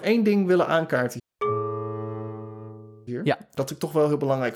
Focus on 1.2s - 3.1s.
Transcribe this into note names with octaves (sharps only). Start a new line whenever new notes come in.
A2 G#4 D6